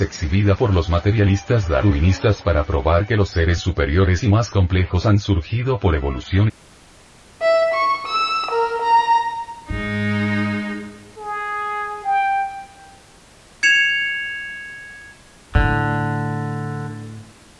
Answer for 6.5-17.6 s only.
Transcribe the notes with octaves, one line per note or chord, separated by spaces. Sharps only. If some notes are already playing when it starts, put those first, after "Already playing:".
E5
C#6
E6
A#4
A#5
G#2 G#3 D#4
G#4
G5
G#6 C#7 E7 F7
A2 D3